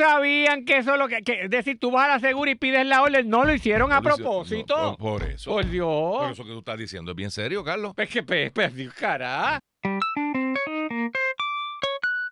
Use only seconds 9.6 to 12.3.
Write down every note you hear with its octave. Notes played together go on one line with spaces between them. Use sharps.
G3
E6
D4
C4
C#5
D#4
A#3
C5
D6
C#5
F#6